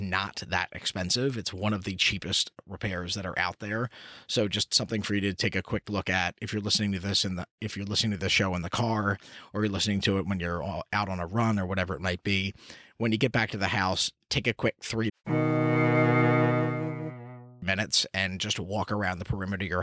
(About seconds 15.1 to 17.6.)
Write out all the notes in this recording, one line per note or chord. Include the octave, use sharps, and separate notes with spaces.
B2 D#3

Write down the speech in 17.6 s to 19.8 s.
minutes and just walk around the perimeter of your